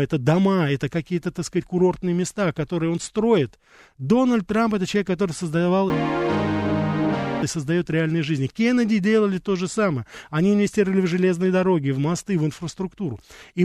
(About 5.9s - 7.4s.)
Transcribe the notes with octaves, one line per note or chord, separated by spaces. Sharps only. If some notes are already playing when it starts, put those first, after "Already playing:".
Already playing: D#3 A#3 C#4 F4
G2 D#3 G#3 D#4
C#3 G3 A#3